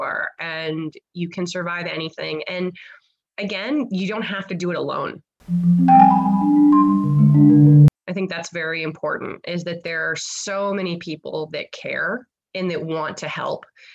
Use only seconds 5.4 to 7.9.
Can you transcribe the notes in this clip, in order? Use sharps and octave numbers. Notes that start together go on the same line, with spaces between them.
F3
F3
C4
G5
G3 G#5
G3 B5
G3
D4
D4
G3 C6
G3
D3
G#3
D4
D3
D3